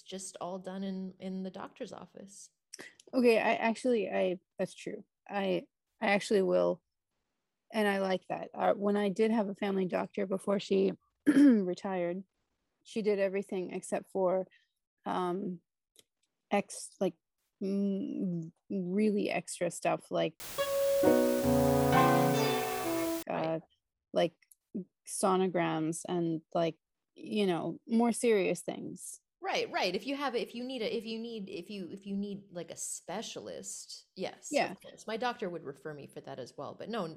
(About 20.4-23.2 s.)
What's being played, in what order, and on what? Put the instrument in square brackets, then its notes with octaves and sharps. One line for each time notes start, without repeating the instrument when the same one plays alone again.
[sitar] C#5
[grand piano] B3 D#4 F#4
[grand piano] E2 [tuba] C#3 [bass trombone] B3
[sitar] E3 [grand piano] F#5 G5 C6
[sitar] B2 A4
[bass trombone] E4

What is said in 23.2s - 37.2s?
Right. uh like sonograms and like you know more serious things Right, right. If you have if you need a if you need if you if you need like a specialist, yes. Yeah. My doctor would refer me for that as well. But no,